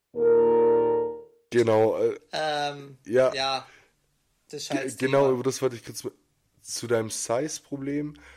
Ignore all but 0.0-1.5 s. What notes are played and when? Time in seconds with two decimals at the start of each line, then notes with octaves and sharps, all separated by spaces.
0.16 D#2 A#2 A4 A#4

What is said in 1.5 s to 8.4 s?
Genau. Äh, ähm, ja. ja. Das ist halt genau, über das wollte ich kurz zu deinem Size-Problem.